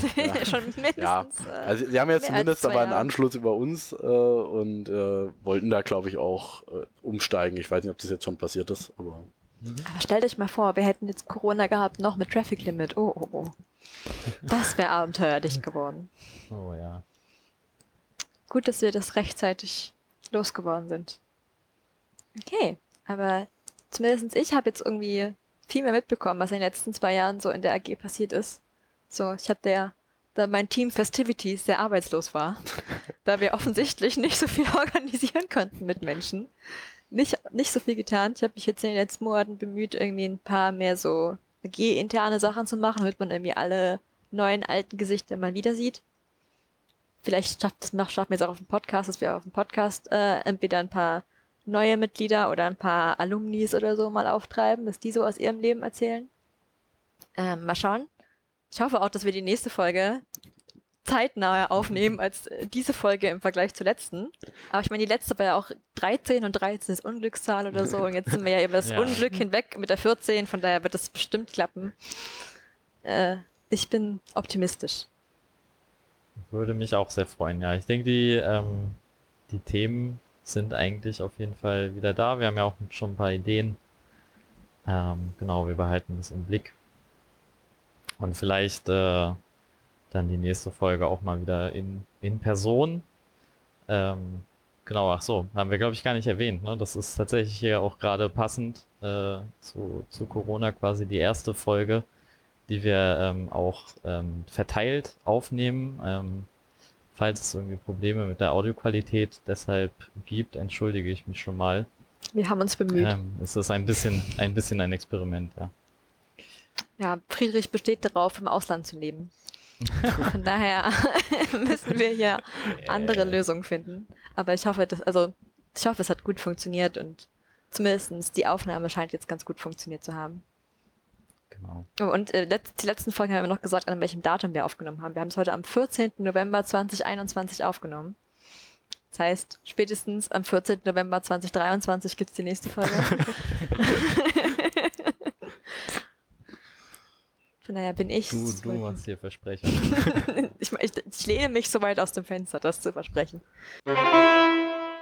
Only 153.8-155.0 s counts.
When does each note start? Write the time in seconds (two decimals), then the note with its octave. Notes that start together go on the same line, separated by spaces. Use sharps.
153.87 C#3
153.95 C4
154.04 F4
154.13 E4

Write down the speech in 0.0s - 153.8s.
Ja. schon mindestens. Ja, äh, also sie haben jetzt zumindest aber einen. Anschluss über uns äh, und äh, wollten da, glaube ich, auch äh, umsteigen. Ich weiß nicht, ob das jetzt schon passiert ist, aber aber stellt euch mal vor, wir hätten jetzt Corona gehabt, noch mit Traffic Limit. Oh, oh, oh. Das wäre abenteuerlich geworden. Oh ja. Gut, dass wir das rechtzeitig losgeworden sind. Okay, aber zumindest ich habe jetzt irgendwie viel mehr mitbekommen, was in den letzten zwei Jahren so in der AG passiert ist. So, ich hatte ja da mein Team Festivities sehr arbeitslos war, da wir offensichtlich nicht so viel organisieren konnten mit Menschen. Nicht, nicht so viel getan. Ich habe mich jetzt in den letzten Monaten bemüht, irgendwie ein paar mehr so AG-interne Sachen zu machen, damit man irgendwie alle neuen, alten Gesichter mal wieder sieht. Vielleicht schafft es noch, schaffen wir es auch auf dem Podcast, dass wir auf dem Podcast äh, entweder ein paar neue Mitglieder oder ein paar Alumnis oder so mal auftreiben, dass die so aus ihrem Leben erzählen. Ähm, mal schauen. Ich hoffe auch, dass wir die nächste Folge zeitnaher aufnehmen als äh, diese Folge im Vergleich zur letzten. Aber ich meine, die letzte war ja auch 13 und 13 ist Unglückszahl oder so. Und jetzt sind wir ja über das Ja. Unglück hinweg mit der 14, von daher wird das bestimmt klappen. Äh, ich bin optimistisch. Würde mich auch sehr freuen, ja. Ich denke, die, ähm, die Themen sind eigentlich auf jeden Fall wieder da. Wir haben ja auch schon ein paar Ideen. Ähm, genau, wir behalten das im Blick. Und vielleicht äh, dann die nächste Folge auch mal wieder in, in Person. Ähm, genau, ach so, haben wir glaube ich gar nicht erwähnt. Ne? Das ist tatsächlich hier auch gerade passend äh, zu, zu Corona quasi die erste Folge, die wir ähm, auch ähm, verteilt aufnehmen. Ähm, falls es irgendwie Probleme mit der Audioqualität deshalb gibt, entschuldige ich mich schon mal. Wir haben uns bemüht. Ähm, es ist ein bisschen, ein bisschen ein Experiment, ja. Ja, Friedrich besteht darauf, im Ausland zu leben. Von daher müssen wir hier andere Lösungen finden. Aber ich hoffe, dass, also, ich hoffe, es hat gut funktioniert und zumindestens die Aufnahme scheint jetzt ganz gut funktioniert zu haben. Genau. Oh, Und äh, letzt, die letzten Folgen haben wir noch gesagt, an welchem Datum wir aufgenommen haben. Wir haben es heute am 14. November 2021 aufgenommen. Das heißt, spätestens am 14. November 2023 gibt's die nächste Folge. Von daher bin ich. Du, du machst hier Versprechen. ich, ich, ich lehne mich so weit aus dem Fenster, das zu versprechen.